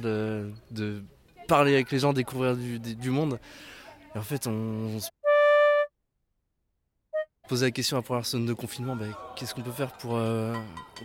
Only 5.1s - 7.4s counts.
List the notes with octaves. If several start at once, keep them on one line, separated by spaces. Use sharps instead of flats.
D5
D#5